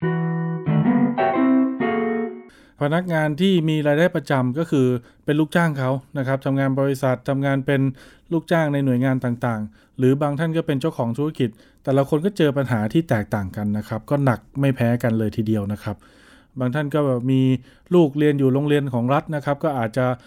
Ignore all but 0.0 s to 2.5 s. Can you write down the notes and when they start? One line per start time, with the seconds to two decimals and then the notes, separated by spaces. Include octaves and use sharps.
0.02 E3 F#4
0.66 D3 D#3 A3 D4
0.84 D3 G3 A#3 B3
1.18 F#4 G4 A#4 C#5 E5 G5
1.34 C4 E4 C5
1.80 A#3 F#4 G#4 A4 F5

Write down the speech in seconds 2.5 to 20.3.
พนักงานที่มีรายได้ประจำก็คือเป็นลูกจ้างเขานะครับทำงานบริษัททำงานเป็นลูกจ้างในหน่วยงานต่างๆ หรือบางท่านก็เป็นเจ้าของธุรกิจแต่ละคนก็เจอปัญหาที่แตกต่างกันนะครับ ก็หนักไม่แพ้กันเลยทีเดียวนะครับบางท่านก็แบบมีลูกเรียนอยู่โรงเรียนของรัฐนะครับ ก็อาจจะ